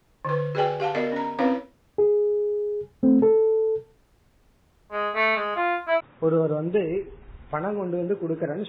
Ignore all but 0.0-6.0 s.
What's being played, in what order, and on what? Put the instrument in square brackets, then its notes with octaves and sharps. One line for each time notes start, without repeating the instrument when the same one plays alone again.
[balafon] D3 B4
F#4 G#4 B4 D5 G5 G#5
G4 F5 F#5 A5
B3 F#4 A#4 D5 D#5
C#4 A#5
C4 C#4 E4 B4 C#5 F5
[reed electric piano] G#4
A3 C4
A4
[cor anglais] G#3
A3
G#3
F4
E4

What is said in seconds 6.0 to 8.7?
ஒருவர் வந்து பணம் கொண்டு வந்து கொடுக்கறேன்னு